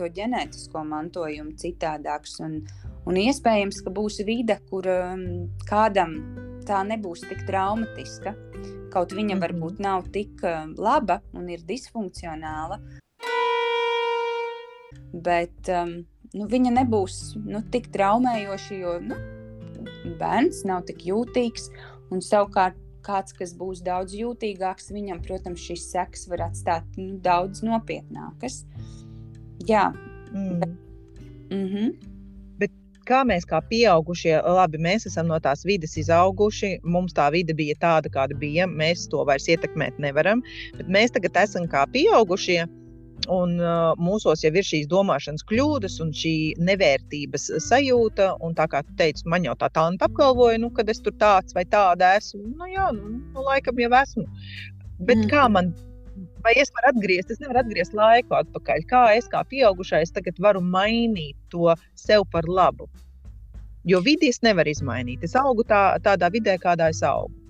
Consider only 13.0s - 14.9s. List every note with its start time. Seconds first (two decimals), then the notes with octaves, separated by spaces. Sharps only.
13.23 A#4 B4 B5